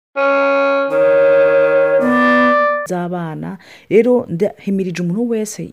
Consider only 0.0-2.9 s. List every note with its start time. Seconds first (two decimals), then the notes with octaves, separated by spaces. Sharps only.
0.16 C#4
0.90 D#3 C#5
2.01 B3 D5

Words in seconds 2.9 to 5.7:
z'abana. Rero ndahimirije umuntu wese